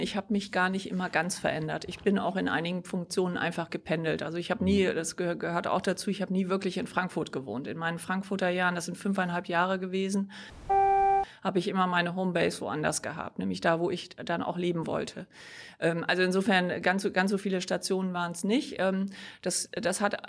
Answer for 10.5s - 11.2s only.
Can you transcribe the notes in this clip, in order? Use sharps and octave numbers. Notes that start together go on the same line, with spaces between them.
G4